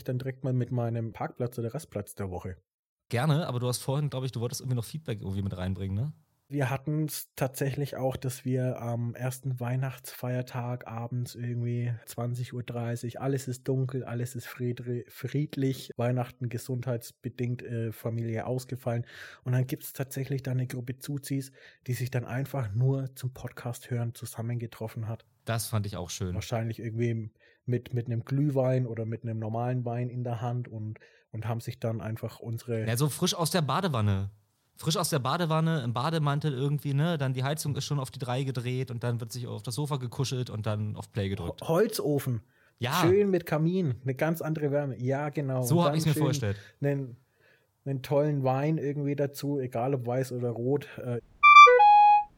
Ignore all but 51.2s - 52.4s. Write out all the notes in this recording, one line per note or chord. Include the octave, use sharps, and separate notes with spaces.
D6
D6
B4
G#5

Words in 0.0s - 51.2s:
ich dann direkt mal mit meinem Parkplatz oder Rastplatz der Woche. Gerne, aber du hast vorhin, glaube ich, du wolltest irgendwie noch Feedback irgendwie mit reinbringen, ne? Wir hatten es tatsächlich auch, dass wir am ersten Weihnachtsfeiertag abends irgendwie 20.30 Uhr, alles ist dunkel, alles ist friedlich, Weihnachten gesundheitsbedingt, äh, Familie ausgefallen. Und dann gibt es tatsächlich da eine Gruppe Zuzis, die sich dann einfach nur zum Podcast hören zusammengetroffen hat. Das fand ich auch schön. Wahrscheinlich irgendwie mit, mit einem Glühwein oder mit einem normalen Wein in der Hand und, und haben sich dann einfach unsere. Ja, so frisch aus der Badewanne frisch aus der Badewanne, im Bademantel irgendwie, ne? Dann die Heizung ist schon auf die drei gedreht und dann wird sich auf das Sofa gekuschelt und dann auf Play gedrückt. Holzofen. Ja. Schön mit Kamin, eine ganz andere Wärme. Ja, genau. So habe ich mir vorgestellt. Einen, einen tollen Wein irgendwie dazu, egal ob weiß oder rot, äh,